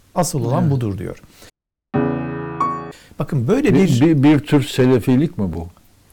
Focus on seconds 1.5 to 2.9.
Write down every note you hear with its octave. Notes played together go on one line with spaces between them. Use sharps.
E2 C#3 E3
C#6